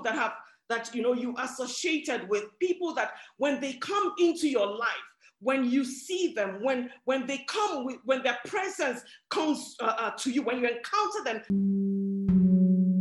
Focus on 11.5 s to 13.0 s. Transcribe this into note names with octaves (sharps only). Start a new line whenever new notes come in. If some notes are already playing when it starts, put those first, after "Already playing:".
Already playing: G3
F#3